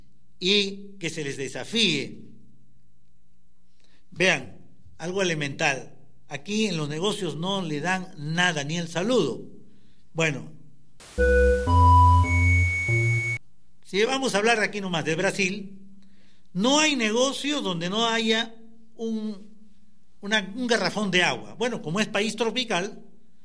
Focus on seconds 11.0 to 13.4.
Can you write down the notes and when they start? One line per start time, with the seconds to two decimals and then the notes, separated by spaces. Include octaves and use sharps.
11.18 C2 B4
11.67 F2 B5
12.23 F2 C#7
12.70 C#7
12.88 A#2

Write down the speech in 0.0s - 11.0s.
y que se les desafíe. Vean, algo elemental, aquí en los negocios no le dan nada, ni el saludo. Bueno,